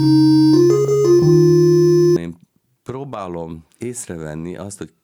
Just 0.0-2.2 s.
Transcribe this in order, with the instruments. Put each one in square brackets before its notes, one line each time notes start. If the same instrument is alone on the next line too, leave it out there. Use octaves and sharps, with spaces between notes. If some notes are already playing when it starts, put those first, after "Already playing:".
Already playing: [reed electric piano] C#3 [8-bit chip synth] D#4
[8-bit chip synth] F4
G#4
G#4
F4
[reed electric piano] D#3 [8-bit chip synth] F4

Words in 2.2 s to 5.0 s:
én próbálom észrevenni azt, hogy